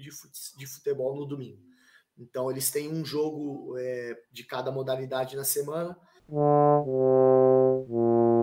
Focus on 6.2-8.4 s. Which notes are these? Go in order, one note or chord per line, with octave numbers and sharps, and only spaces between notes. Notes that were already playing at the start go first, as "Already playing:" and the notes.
D3
C3
A#2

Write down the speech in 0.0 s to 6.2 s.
de, de futebol no domingo. Então eles têm um jogo é, de cada modalidade na semana